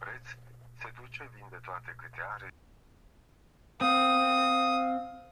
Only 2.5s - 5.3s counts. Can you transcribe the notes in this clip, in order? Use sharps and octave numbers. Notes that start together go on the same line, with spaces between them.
C4 F5 D#6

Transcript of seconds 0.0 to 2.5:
preț, se duce, vinde toate câte are